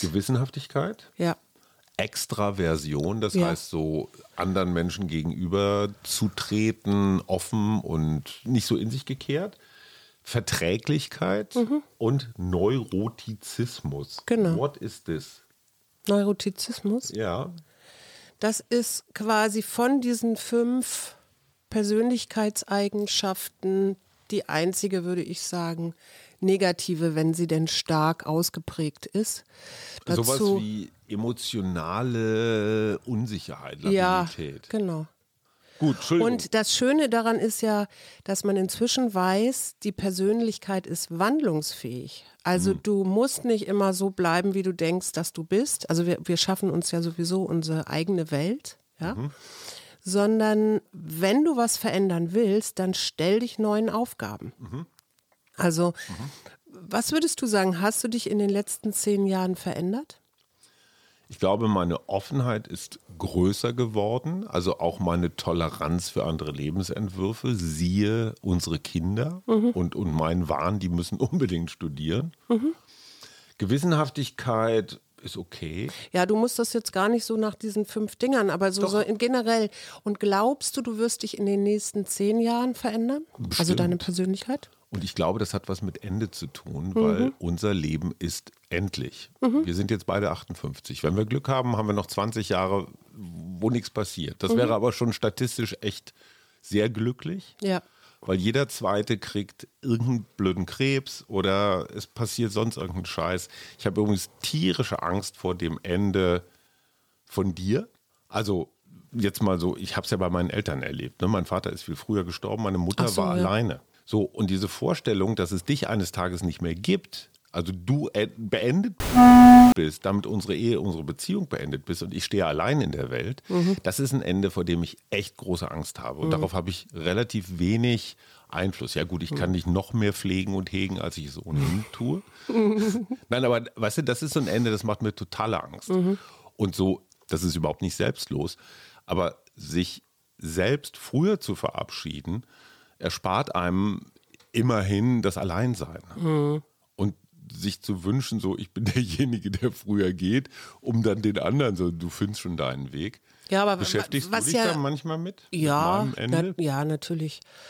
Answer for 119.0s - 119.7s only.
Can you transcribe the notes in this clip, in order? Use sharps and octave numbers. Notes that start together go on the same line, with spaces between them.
B3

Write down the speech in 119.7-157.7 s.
bist, damit unsere Ehe, unsere Beziehung beendet bist und ich stehe allein in der Welt, mhm. das ist ein Ende, vor dem ich echt große Angst habe. Und mhm. darauf habe ich relativ wenig Einfluss. Ja gut, ich kann dich noch mehr pflegen und hegen, als ich es ohnehin tue. Nein, aber weißt du, das ist so ein Ende, das macht mir totale Angst. Mhm. Und so, das ist überhaupt nicht selbstlos, aber sich selbst früher zu verabschieden, erspart einem immerhin das Alleinsein. Sich zu wünschen, so ich bin derjenige, der früher geht, um dann den anderen so, du findest schon deinen Weg. Ja, aber beschäftigst was du dich ja, da manchmal mit? Ja, mit na, ja, natürlich.